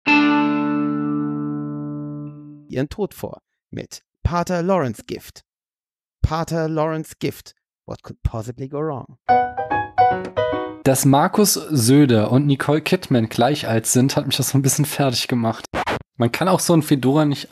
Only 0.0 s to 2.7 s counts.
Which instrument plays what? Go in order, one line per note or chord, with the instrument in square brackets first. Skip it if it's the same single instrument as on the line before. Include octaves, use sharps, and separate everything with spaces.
[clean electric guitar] D2 D3 D4 A5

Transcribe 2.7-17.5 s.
Ihren Tod vor mit Pater Lawrence Gift. Pater Lawrence Gift. What could possibly go wrong? Dass Markus Söder und Nicole Kidman gleich alt sind, hat mich das so ein bisschen fertig gemacht. Man kann auch so ein Fedora nicht